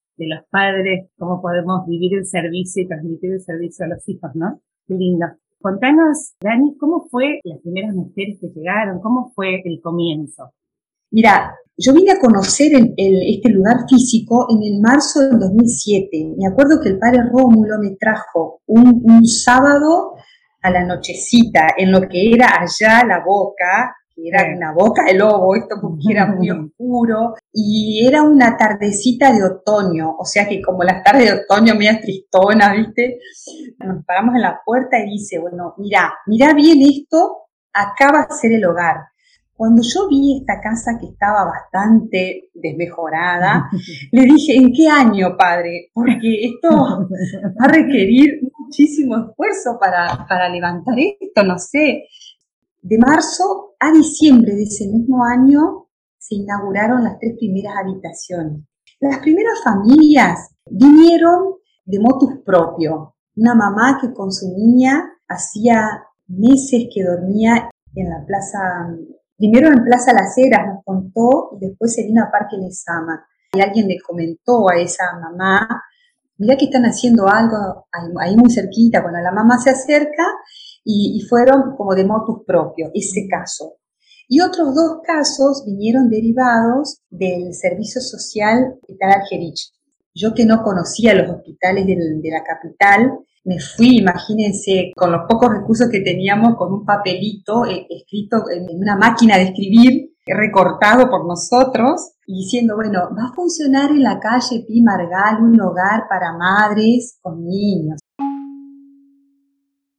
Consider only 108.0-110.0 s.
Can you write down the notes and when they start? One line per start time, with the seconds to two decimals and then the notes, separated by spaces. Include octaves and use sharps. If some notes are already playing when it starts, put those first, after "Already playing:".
108.19 C#4 G#5